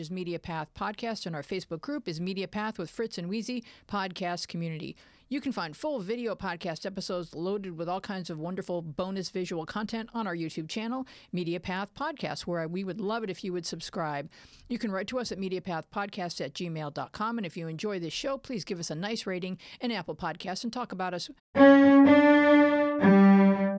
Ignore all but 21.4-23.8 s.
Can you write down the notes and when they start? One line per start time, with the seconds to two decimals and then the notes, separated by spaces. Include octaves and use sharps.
21.57 C#4
22.06 D4
23.01 G3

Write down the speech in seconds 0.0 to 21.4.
is MediaPath Podcast, and our Facebook group is MediaPath with Fritz and Weezy Podcast Community. You can find full video podcast episodes loaded with all kinds of wonderful bonus visual content on our YouTube channel, MediaPath Podcast, where we would love it if you would subscribe. You can write to us at MediaPathPodcast at gmail.com. And if you enjoy this show, please give us a nice rating in Apple Podcasts and talk about us